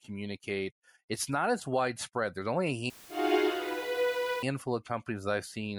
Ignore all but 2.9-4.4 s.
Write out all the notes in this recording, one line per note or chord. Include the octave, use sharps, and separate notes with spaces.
D#4 F4 F#4 G#4 F5 F#5
B4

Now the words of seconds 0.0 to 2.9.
communicate. It's not as widespread. There's only a